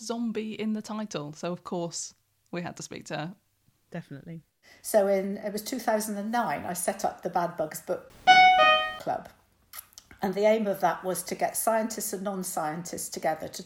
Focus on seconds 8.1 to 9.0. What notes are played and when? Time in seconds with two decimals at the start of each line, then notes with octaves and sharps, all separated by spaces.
8.28 F#5
8.59 D#5